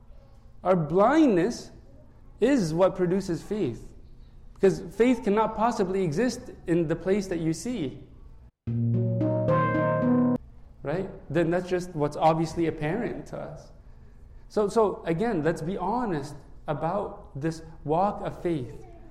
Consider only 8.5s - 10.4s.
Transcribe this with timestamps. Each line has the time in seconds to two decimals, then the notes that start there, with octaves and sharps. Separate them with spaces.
8.67 A#2
8.94 F#3
9.21 D#4
9.48 D#3 C5
9.74 D#4
10.02 B3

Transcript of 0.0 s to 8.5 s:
Our blindness is what produces faith. Because faith cannot possibly exist in the place that you see,